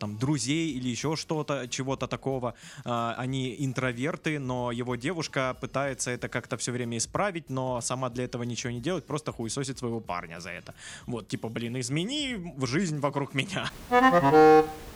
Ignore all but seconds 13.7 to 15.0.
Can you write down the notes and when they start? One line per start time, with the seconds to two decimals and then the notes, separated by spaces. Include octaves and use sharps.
13.91 B3
14.01 C4
14.11 F3
14.21 C#3
14.31 D#3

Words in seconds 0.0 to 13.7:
там друзей или еще что-то, чего-то такого. А, они интроверты, но его девушка пытается это как-то все время исправить, но сама для этого ничего не делает, просто хуесосит своего парня за это. Вот, типа, блин, измени в жизнь вокруг меня,